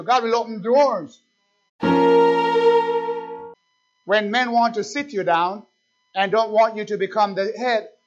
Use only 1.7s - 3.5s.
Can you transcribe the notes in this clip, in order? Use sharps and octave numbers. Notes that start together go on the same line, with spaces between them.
F3 A#3 C#4 A#4